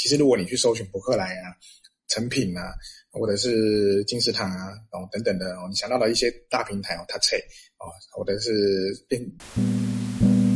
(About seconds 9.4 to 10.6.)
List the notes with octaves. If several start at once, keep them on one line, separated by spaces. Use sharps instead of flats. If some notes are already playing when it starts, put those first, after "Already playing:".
A#2 G3 B3
A#2 G3 B3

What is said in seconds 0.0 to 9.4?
其实如果你去搜寻博客来啊、成品啊。或者是金石堂啊，哦等等的，你想到的一些大平台哦，它切哦，或者是垫